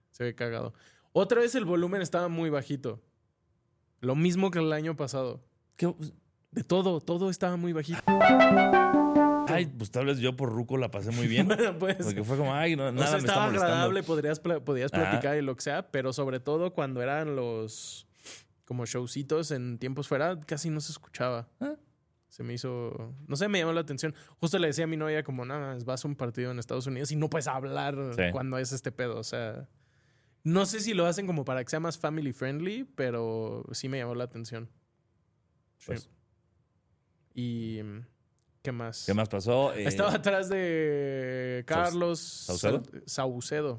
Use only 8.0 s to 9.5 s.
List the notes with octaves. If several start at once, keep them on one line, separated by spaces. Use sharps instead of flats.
G3 A5
E5
F#5
C4
E5
G3
F#5
F#4 G5
D4
D4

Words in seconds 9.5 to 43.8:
Ay, pues tal vez yo por Ruco la pasé muy bien. Bueno, pues. Porque fue como, ay, no, o nada sea, me está estaba molestando. agradable, podrías, podías Ajá. platicar y lo que sea, pero sobre todo cuando eran los como showcitos en tiempos fuera, casi no se escuchaba. Ah. Se me hizo, no sé, me llamó la atención. Justo le decía a mi novia como, nada, vas a un partido en Estados Unidos y no puedes hablar Sí. cuando es este pedo. O sea, no sé si lo hacen como para que sea más family friendly, pero sí me llamó la atención. Sí. Pues, Y ¿qué más? ¿Qué más pasó? Eh, Estaba atrás de Carlos ¿Saucedo? Sa- Saucedo.